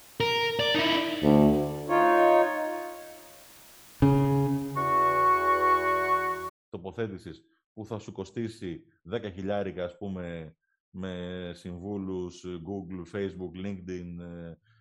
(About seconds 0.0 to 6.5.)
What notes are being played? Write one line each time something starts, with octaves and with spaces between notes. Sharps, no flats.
A#4
D5
D#4 E4
D2
D#4 F4 C#5
C#3
E2 F#4 C#6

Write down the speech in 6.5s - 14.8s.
τοποθέτησης που θα σου κοστίσει 10 χιλιάρικα, ας πούμε, με συμβούλους Google, Facebook, LinkedIn, ε,